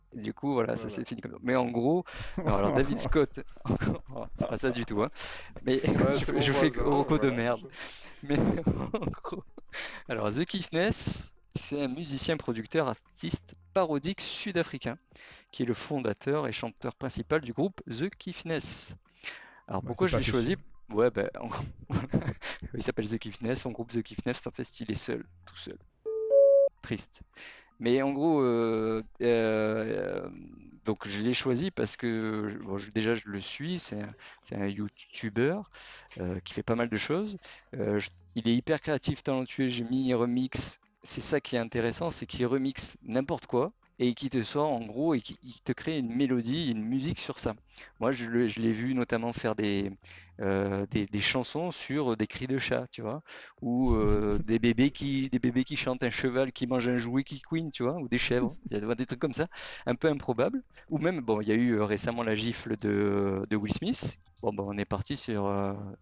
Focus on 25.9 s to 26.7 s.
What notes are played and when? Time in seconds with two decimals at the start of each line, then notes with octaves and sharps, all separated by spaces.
26.06 A4
26.30 C#5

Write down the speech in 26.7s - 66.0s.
triste. Mais en gros, euh, euh, donc je l'ai choisi parce que bon, je- déjà je le suis, c'est un, un YouTuber euh, qui fait pas mal de choses. Euh, il est hyper créatif, talentueux, j'ai mis remix. C'est ça qui est intéressant, c'est qu'il remixe n'importe quoi et qui te sort en gros et qui te crée une mélodie, une musique sur ça. Moi, je, l'ai vu notamment faire des, euh, des, des chansons sur des cris de chat, tu vois, ou euh, des bébés qui des bébés qui chantent un cheval qui mange un jouet qui couine, tu vois, ou des chèvres. Il y a des trucs comme ça, un peu improbables. Ou même, bon, il y a eu euh, récemment la gifle de, de Will Smith. Bon, bon, on est parti sur euh,